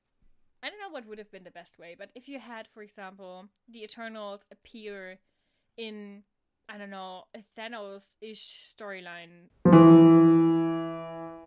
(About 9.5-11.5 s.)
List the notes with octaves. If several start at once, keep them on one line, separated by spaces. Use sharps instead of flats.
F3
E3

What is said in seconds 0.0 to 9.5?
I don't know what would have been the best way, but if you had, for example, the Eternals appear in, I don't know, a Thanos ish storyline.